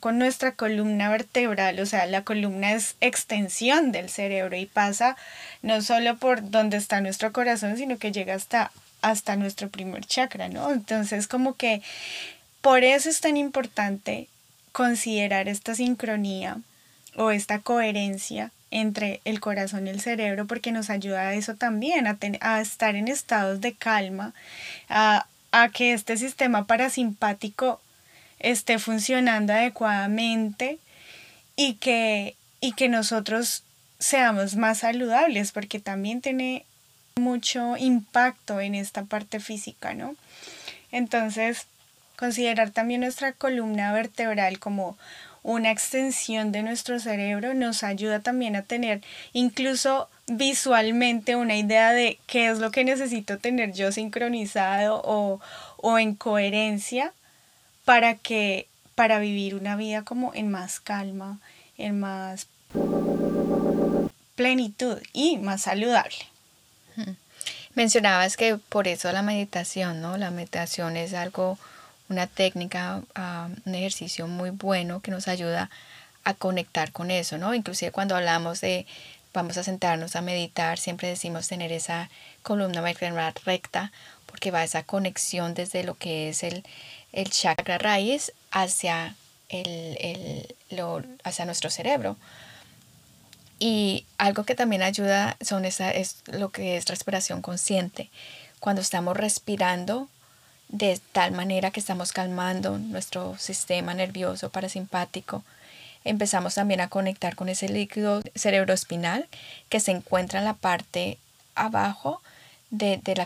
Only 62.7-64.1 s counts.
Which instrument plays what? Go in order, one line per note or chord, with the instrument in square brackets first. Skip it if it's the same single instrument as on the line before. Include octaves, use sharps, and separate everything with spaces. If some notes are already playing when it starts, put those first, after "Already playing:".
[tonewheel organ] F3 G#3 A#3 C#4 D4 G4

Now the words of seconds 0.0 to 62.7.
con nuestra columna vertebral, o sea, la columna es extensión del cerebro y pasa no solo por donde está nuestro corazón, sino que llega hasta, hasta nuestro primer chakra, ¿no? Entonces, como que por eso es tan importante considerar esta sincronía o esta coherencia entre el corazón y el cerebro porque nos ayuda a eso también, a, estar en estados de calma, a que este sistema parasimpático esté funcionando adecuadamente y que, y que nosotros seamos más saludables, porque también tiene mucho impacto en esta parte física, ¿no? Entonces, considerar también nuestra columna vertebral como una extensión de nuestro cerebro nos ayuda también a tener incluso visualmente una idea de qué es lo que necesito tener yo sincronizado o, o en coherencia para que para vivir una vida como en más calma, en más